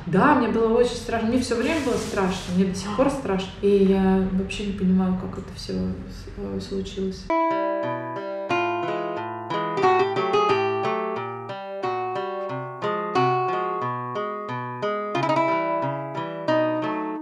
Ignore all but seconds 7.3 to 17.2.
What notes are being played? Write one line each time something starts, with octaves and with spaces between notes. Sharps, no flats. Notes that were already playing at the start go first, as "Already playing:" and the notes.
Already playing: E4
G3
B2
G3
A2 F4
E3
G#3
A2
E3 G#3
G4
A2 F#4
G4
F#3 A3 G4
G#4
A2 G4
F#3 A3
A#2
G3
A#2 F#4
G3
C3
F3 G#3
C3 F#4
F3 G#3
B2
G#3
B2
G#3
C#3 F4
E4
D#4
E4
E3 G3
C#3
E3 G3
B2 D#4
F#3 A3